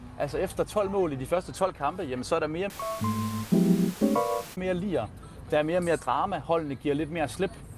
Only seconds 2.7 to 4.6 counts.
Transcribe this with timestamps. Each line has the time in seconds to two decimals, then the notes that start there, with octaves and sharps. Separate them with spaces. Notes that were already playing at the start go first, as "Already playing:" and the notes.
2.79 E5 C#6
3.01 G#2 A3 C6
3.52 F3 F#3 G#3 B3 E4 G4
4.01 G#3 A3 C4 D4 G4 C#5
4.15 A#4 B4 D5 F5 B5 C#6